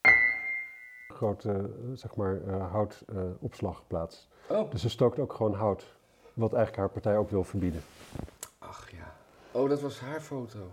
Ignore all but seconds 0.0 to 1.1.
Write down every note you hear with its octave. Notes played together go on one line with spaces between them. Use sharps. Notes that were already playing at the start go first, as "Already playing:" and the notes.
B6 C7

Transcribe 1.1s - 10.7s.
grote, eh, zeg maar, eh, houtopslagplaats. Oh, dus ze stookt ook gewoon hout. Wat eigenlijk haar partij ook wil verbieden. ach ja. Oh, dat was haar foto.